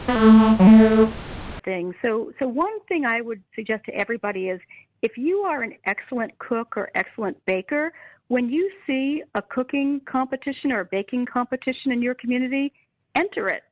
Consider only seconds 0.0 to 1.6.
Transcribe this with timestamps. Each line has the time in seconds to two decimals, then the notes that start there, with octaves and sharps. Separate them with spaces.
0.08 B3
0.16 A3
0.59 F#3
0.67 A3